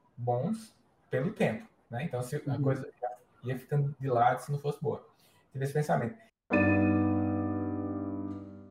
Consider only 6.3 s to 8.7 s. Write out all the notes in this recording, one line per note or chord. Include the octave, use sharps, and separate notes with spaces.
G2 B3 D#4 D5 A6 D#7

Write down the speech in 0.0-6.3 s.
bons pelo tempo, né? Então, se a uhum. coisa ia ficando de lado se não fosse boa. Tive esse pensamento.